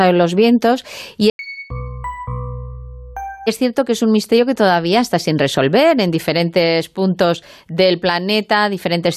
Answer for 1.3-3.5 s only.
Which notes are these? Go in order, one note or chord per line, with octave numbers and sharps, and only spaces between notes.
C#7
B1
B5
B1
G5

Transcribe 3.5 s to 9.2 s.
es cierto que es un misterio que todavía está sin resolver en diferentes puntos del planeta, diferentes